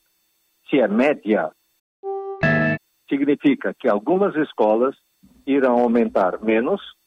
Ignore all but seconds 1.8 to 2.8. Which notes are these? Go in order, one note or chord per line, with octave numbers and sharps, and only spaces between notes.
G4
G#2 D#3 A#3 E5 G#6 A6